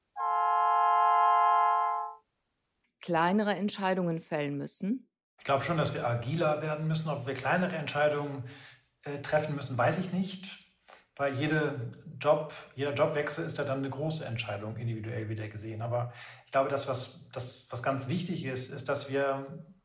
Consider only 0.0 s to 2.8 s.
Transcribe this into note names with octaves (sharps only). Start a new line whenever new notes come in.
A4 F5 G#5 C6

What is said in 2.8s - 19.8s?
kleinere Entscheidungen fällen müssen? Ich glaube schon, dass wir agiler werden müssen. Ob wir kleinere Entscheidungen äh, treffen müssen, weiß ich nicht. Weil jede Job, jeder Jobwechsel ist ja dann eine große Entscheidung, individuell wieder gesehen. Aber ich glaube, das, was, das, was ganz wichtig ist, ist, dass wir